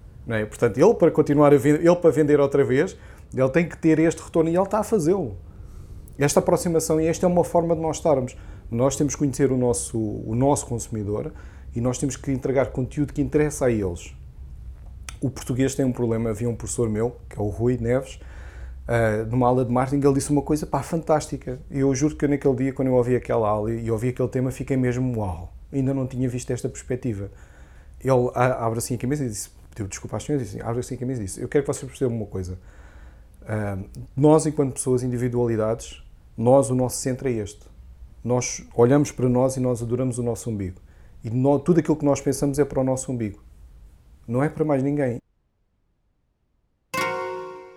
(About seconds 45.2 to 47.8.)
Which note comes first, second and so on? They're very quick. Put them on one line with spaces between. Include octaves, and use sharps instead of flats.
C5 F#4 A#4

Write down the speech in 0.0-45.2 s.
Não é? Portanto, ele para continuar a vender, ele para vender outra vez, ele tem que ter este retorno e ele está a fazê-lo. Esta aproximação e esta é uma forma de nós estarmos. Nós temos que conhecer o nosso, o nosso consumidor e nós temos que entregar conteúdo que interessa a eles. O português tem um problema. Havia um professor meu, que é o Rui Neves, uh, numa aula de marketing, ele disse uma coisa pá, fantástica. Eu juro que naquele dia, quando eu ouvi aquela aula e ouvi aquele tema, fiquei mesmo uau, ainda não tinha visto esta perspectiva. Ele abre assim a cabeça e disse: pediu desculpa às senhoras abre assim a camisa e disse, eu quero que vocês percebam uma coisa. Uh, nós, enquanto pessoas, individualidades, nós, o nosso centro é este. Nós olhamos para nós e nós adoramos o nosso umbigo. E nós, tudo aquilo que nós pensamos é para o nosso umbigo. Não é para mais ninguém.